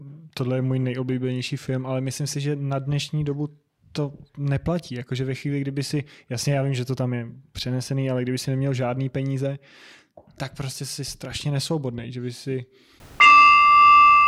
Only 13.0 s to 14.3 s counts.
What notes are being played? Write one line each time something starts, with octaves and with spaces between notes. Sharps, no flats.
D6 C7 E7 F7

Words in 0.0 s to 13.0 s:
tohle je můj nejoblíbenější film, ale myslím si, že na dnešní dobu to neplatí. Jakože ve chvíli, kdyby si, jasně já vím, že to tam je přenesený, ale kdyby si neměl žádný peníze, tak prostě jsi strašně nesvobodný, že by si